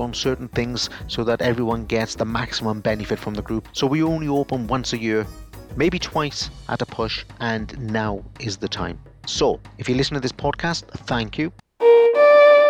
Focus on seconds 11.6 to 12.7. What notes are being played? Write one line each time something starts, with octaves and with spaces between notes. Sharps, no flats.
A#4
D5